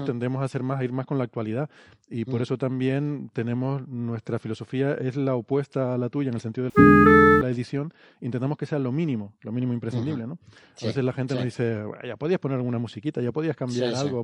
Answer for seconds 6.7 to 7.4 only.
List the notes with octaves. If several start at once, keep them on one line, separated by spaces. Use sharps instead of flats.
E2 D3 G#3 D4 G#4
A4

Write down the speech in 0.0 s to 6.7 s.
tendemos a ser más, a ir más con la actualidad y por mm. eso también tenemos nuestra filosofía es la opuesta a la tuya en el sentido de